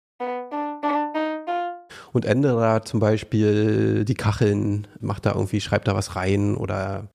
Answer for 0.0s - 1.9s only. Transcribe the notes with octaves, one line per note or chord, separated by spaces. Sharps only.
B3
D4
D4
D#4
F4